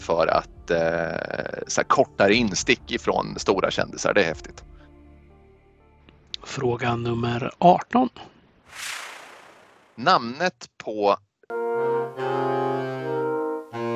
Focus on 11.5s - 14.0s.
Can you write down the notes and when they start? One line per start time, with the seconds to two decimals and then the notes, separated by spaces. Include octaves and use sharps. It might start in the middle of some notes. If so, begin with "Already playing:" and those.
Already playing: A#3 F4 A#4 F5
11.77 C3
12.16 C3 C4 F4 G#4 C#5
12.95 C4 D#4 A#4
13.73 A#2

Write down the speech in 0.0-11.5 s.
för att eh, så kortare instick ifrån stora kändisar. Det är häftigt. Fråga nummer 18. Namnet på